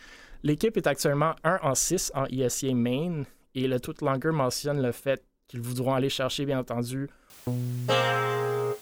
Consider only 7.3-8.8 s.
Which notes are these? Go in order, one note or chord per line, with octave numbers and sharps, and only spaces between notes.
B2
G#3 A#3 C4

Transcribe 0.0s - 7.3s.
L'équipe est actuellement 1 en 6 en ESEA Main et le tout longer mentionne le fait qu'ils voudront aller chercher, bien entendu,